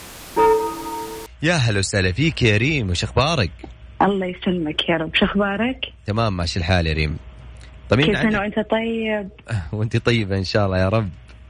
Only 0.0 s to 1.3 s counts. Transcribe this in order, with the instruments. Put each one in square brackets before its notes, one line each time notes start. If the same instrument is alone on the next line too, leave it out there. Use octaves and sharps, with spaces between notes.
[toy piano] D4 E4 A4 C#5 A#5 D#6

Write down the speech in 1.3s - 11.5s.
يا هلا وسهلا فيك يا ريم وش أخبارك؟ الله يسلمك يا رب. شو أخبارك؟ تمام ماشي الحال يا ريم. طمين كيف أنا وأنت طيب؟ وأنت طيبة إن شاء الله يا رب.